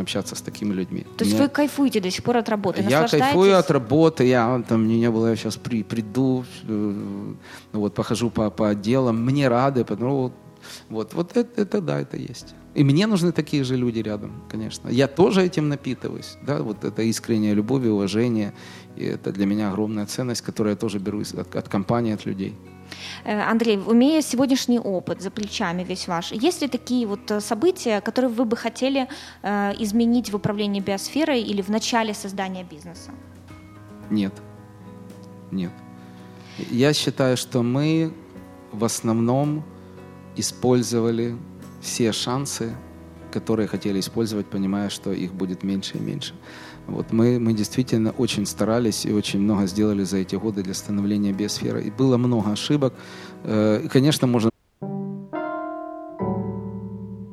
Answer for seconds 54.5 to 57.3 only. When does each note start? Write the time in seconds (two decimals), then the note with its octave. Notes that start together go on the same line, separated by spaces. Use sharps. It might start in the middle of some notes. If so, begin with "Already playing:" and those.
54.82 D3 G3
55.33 D#4 F4 E5 F5 C6
56.19 D2 A2 F#3 G3 A4 B5